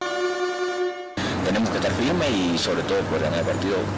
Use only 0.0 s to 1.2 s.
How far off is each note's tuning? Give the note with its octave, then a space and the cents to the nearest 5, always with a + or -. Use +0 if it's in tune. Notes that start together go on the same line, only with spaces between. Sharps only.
F#4 -45 D5 +0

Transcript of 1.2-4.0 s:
tenemos que estar firmes y sobre todo poder ganar el partido